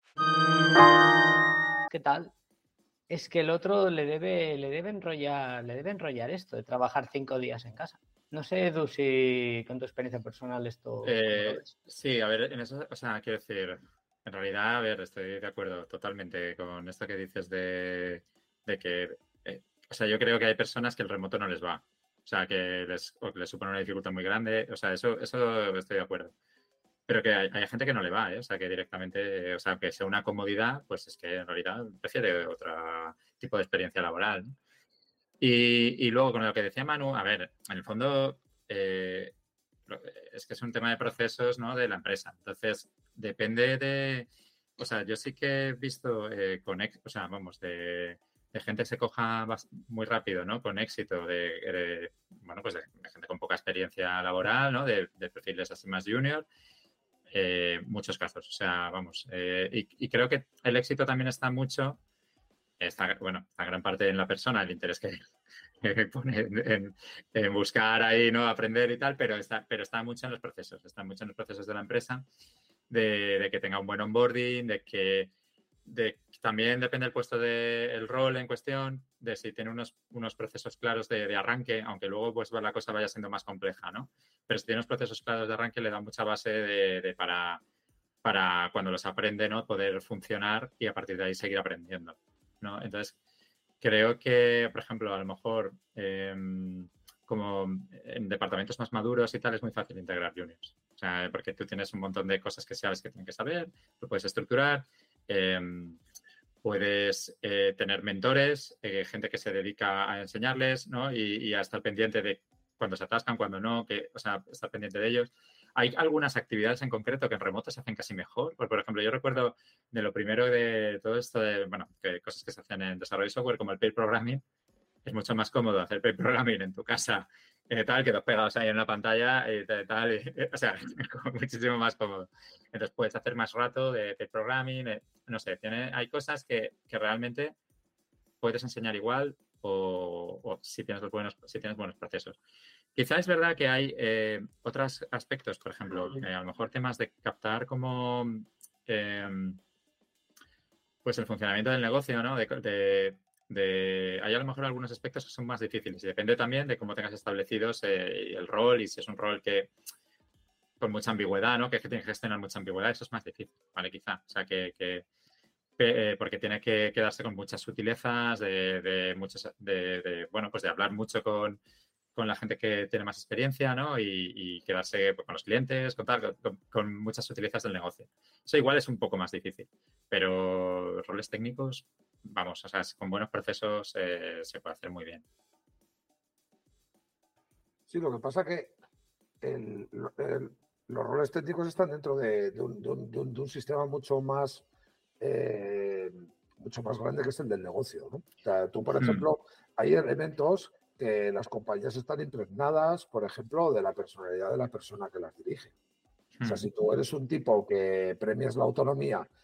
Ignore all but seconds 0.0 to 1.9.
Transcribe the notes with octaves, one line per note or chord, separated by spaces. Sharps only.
D#3 E3 D#6 G6
D4 D#4 F4 G#5 C6 A#6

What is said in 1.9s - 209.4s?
que tal, es que el otro le debe, le debe enrollar, le debe enrollar esto de trabajar cinco días en casa. No sé, Edu, si con tu experiencia personal esto. Eh, sí, a ver, en eso, o sea, quiero decir, en realidad, a ver, estoy de acuerdo totalmente con esto que dices de, que, eh, o sea, yo creo que hay personas que el remoto no les va. O sea, que les, les supone una dificultad muy grande. O sea, eso, eso estoy de acuerdo. Pero que hay, gente que no le va, ¿eh? o sea, que directamente, o sea, que sea una comodidad, pues es que en realidad prefiere otro tipo de experiencia laboral. Y, luego con lo que decía Manu, a ver, en el fondo eh, es que es un tema de procesos ¿no? de la empresa. Entonces, depende de, o sea, yo sí que he visto eh, con, o sea, vamos, de, gente que se coja muy rápido, ¿no? Con éxito, de, bueno, pues de, gente con poca experiencia laboral, ¿no? De, perfiles así más junior. Eh, muchos casos, o sea, vamos. Eh, y, creo que el éxito también está mucho, está, bueno, está gran parte en la persona, el interés que, pone en, buscar ahí, ¿no? Aprender y tal, pero está, pero está mucho en los procesos, está mucho en los procesos de la empresa, de, que tenga un buen onboarding, de que de, también depende del puesto del rol en cuestión, de si tiene unos, unos procesos claros de, arranque, aunque luego pues la cosa vaya siendo más compleja, ¿no? Pero si tiene unos procesos claros de arranque le da mucha base de, para, para cuando los aprende, ¿no? Poder funcionar y a partir de ahí seguir aprendiendo, ¿no? Entonces, creo que, por ejemplo, a lo mejor em, como en departamentos más maduros y tal es muy fácil integrar juniors. O sea, porque tú tienes un montón de cosas que sabes que tienen que saber, lo puedes estructurar Em, puedes eh, tener mentores, eh, gente que se dedica a enseñarles, ¿no? Y, a estar pendiente de cuando se atascan, cuando no, que, o sea, estar pendiente de ellos. Hay algunas actividades en concreto que en remoto se hacen casi mejor. Por, ejemplo, yo recuerdo de lo primero de todo esto de, bueno, que cosas que se hacen en desarrollo de software como el pair programming, es mucho más cómodo hacer pair programming en tu casa eh, tal, que dos pegados ahí en la pantalla y tal, o sea, muchísimo más cómodo. Entonces puedes hacer más rato de, de programming, eh, no sé, tiene, hay cosas que, que, realmente puedes enseñar igual o, si, tienes los buenos, si tienes buenos procesos. Quizá es verdad que hay eh, otros aspectos, por ejemplo, a lo mejor temas de captar como em, pues el funcionamiento del negocio, ¿no? de, de, hay a lo mejor algunos aspectos que son más difíciles y depende también de cómo tengas establecidos eh, el rol y si es un rol que con mucha ambigüedad, ¿no? Que, que tiene que gestionar mucha ambigüedad, eso es más difícil, ¿vale? Quizá, o sea, que, eh, porque tiene que quedarse con muchas sutilezas, de, de muchos, de, bueno, pues de hablar mucho con, con, la gente que tiene más experiencia, ¿no? Y, quedarse pues, con los clientes, contar con, con, muchas sutilezas del negocio. Eso igual es un poco más difícil, pero roles técnicos, vamos, o sea, con buenos procesos eh, se puede hacer muy bien. Sí, lo que pasa que los roles técnicos están dentro de, un, sistema mucho más eh, mucho más grande que es el del negocio. ¿no? O sea, tú, por hmm. ejemplo, hay elementos que las compañías están impregnadas, por ejemplo, de la personalidad de la persona que las dirige. O sea, hmm. si tú eres un tipo que premias la autonomía